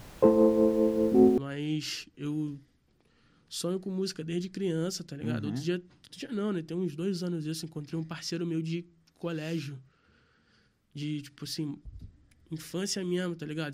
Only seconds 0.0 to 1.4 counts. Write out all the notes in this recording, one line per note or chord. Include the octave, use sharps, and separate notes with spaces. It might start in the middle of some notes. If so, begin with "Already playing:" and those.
A3 E4 A4 C5
A3 C4 F#4